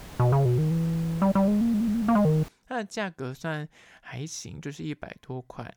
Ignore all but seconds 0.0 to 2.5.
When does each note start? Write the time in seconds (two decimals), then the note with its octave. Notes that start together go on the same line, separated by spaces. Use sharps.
0.20 B2
0.32 C#3
0.45 B2
0.58 D#3
0.71 E3
1.22 G3
1.35 G3
1.48 G#3
1.61 A#3
1.74 G#3
1.80 A#3
1.87 G#3
1.94 A#3
2.02 G#3
2.08 A#3
2.15 G#3
2.25 D#3